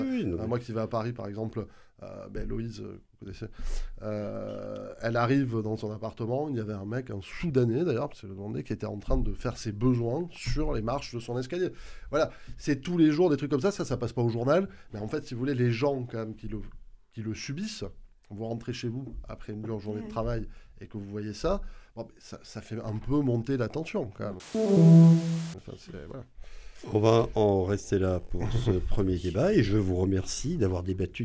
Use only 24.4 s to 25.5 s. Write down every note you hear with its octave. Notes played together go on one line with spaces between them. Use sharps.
A3
G3
E3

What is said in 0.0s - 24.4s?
Oui, oui, non, Euh, moi qui vais à Paris, par exemple, euh, ben, Loïse, euh, vous connaissez, euh, elle arrive dans son appartement, il y avait un mec, un Soudanais d'ailleurs, parce que je qui était en train de faire ses besoins sur les marches de son escalier. Voilà, c'est tous les jours des trucs comme ça, ça, ça passe pas au journal, mais en fait, si vous voulez, les gens quand même qui le, qui le subissent, vous rentrez chez vous après une dure journée de travail et que vous voyez ça, bon, ça, ça fait un peu monter la tension quand même.